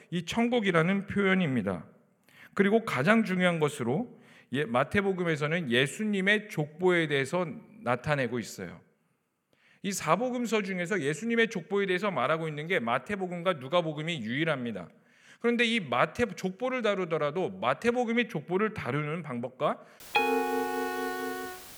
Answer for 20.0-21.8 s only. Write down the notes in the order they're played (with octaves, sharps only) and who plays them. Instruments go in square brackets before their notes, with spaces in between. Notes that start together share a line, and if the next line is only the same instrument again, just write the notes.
[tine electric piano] C4 A4 A#4 [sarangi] F#4 [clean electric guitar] G#5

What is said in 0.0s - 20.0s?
이 천국이라는 표현입니다. 그리고 가장 중요한 것으로 예, 마태복음에서는 예수님의 족보에 대해서 나타내고 있어요. 이 사복음서 중에서 예수님의 족보에 대해서 말하고 있는 게 마태복음과 누가복음이 유일합니다. 그런데 이 마태 족보를 다루더라도 마태복음이 족보를 다루는 방법과